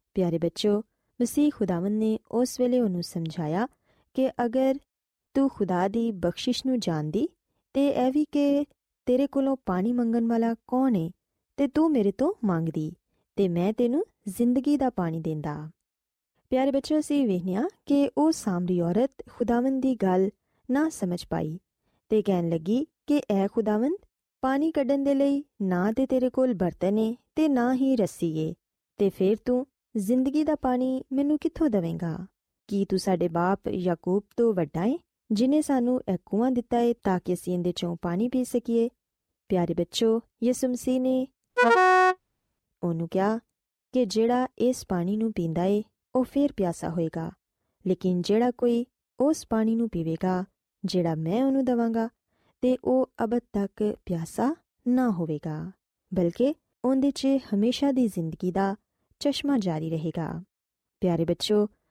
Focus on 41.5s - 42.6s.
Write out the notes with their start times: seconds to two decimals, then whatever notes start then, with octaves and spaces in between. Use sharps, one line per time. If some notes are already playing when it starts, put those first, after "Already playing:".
41.58 B4
41.64 A#3
41.70 A#4
41.76 F#4